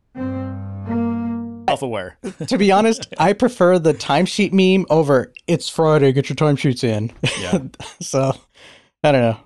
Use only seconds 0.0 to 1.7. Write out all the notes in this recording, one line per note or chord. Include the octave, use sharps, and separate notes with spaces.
G2 C4
A#3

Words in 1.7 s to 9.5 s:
self-aware. to be honest, I prefer the timesheet meme over "It's Friday, get your timesheets in." Yeah. so I don't know.